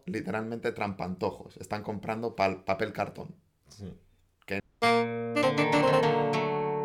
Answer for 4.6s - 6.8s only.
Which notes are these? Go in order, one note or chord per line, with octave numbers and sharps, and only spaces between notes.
A#2 A#3
D4
D3 C4
D#3 D4
D3 F#3 D4
C4
D#3
C4
D3 F#3 A#3
F#3 A3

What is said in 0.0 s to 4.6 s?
literalmente trampantojos, están comprando papel cartón, que